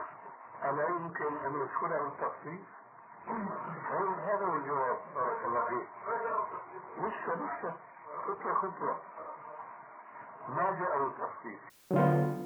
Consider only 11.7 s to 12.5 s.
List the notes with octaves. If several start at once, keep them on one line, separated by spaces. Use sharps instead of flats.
D3 F#3 B3 F4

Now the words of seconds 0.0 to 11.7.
ألا يمكن أن يدخله التخصيص؟ هذا هو الجواب؟ بارك الله فيك. لسه لسه خطوة خطوة. ما جاء التخصيص